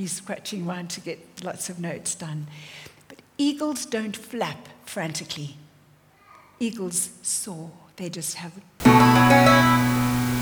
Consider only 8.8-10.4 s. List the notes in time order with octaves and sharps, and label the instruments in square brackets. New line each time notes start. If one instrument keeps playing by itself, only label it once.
[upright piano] B2 [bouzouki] A3
[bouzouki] E4
F#3
C#4
E4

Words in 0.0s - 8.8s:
scratching around to get lots of notes done. But eagles don't flap frantically. Eagles soar. They just have